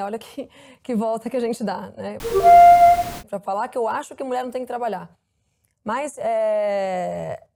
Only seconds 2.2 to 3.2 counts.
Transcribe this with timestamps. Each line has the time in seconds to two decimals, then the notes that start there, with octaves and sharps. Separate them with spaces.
2.24 A#4
2.33 G4
2.42 F5